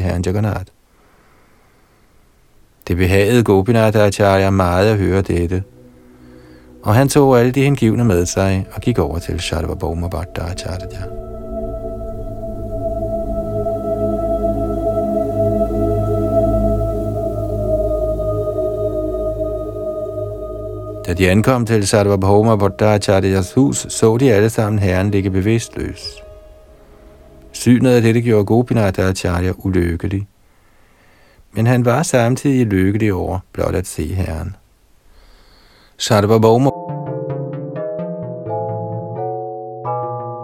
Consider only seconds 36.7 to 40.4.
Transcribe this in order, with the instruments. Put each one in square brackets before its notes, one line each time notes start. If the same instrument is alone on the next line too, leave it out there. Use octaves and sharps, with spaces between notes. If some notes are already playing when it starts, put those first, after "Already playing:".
Already playing: [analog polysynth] E3 F3 [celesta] D#4 G#4 C5 F5 A5
[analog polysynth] D3
[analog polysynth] C3 [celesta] D#4 F#4 A4 C5
[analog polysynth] C#3
D3
[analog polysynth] E3 [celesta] G#4 B4 D#5
[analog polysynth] F3
B2
[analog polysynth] A2 [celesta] A4 C5 E5 G#5
[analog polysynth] A2
A#2
[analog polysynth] B2 [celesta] F4 A4 C#5 F#5
[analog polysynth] B2 [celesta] B4 D#5 G#5 B5 D6
[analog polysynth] A#2
A#2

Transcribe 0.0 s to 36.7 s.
herren Jagannath. Det behagede Gopinath Acharya meget at høre dette, og han tog alle de hengivne med sig og gik over til Shadavabhauma Bhattacharya. Da de ankom til Sarvabhauma Bhattacharyas hus, så de alle sammen herren ligge bevidstløs. Synet af dette gjorde Gopinath Acharya ulykkelig men han var samtidig lykkelig over blot at se herren. Sarvabhauma